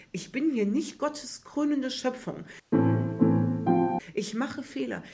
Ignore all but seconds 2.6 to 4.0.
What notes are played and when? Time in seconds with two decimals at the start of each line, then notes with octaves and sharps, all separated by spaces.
2.72 A2 E3 A3 C4
3.19 A2 E3 A3 C4
3.66 F3 C4 F4 G5